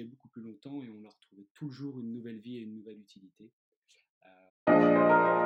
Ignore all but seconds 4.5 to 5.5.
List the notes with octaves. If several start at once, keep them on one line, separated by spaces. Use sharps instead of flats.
A#2 F3 G#3 D4 D#5
D5
C5
A#4
C5